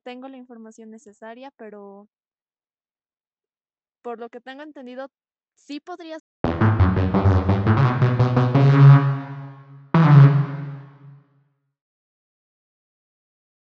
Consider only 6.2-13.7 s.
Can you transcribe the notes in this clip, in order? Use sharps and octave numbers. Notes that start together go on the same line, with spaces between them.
E2
A2
F#2
F#2
G2
G2
F#2
G2
A2
C#3
B2
B2
B2
B2
C#3
E3
D3
C#3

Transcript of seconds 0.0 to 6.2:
tengo la información necesaria, pero por lo que tengo entendido, sí podría